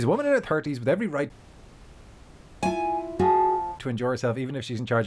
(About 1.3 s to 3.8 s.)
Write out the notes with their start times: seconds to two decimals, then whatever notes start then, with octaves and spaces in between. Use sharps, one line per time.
2.63 E4 F4 G#5
3.19 F3 F#4 G#4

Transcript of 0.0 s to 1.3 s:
a woman in her 30s with every right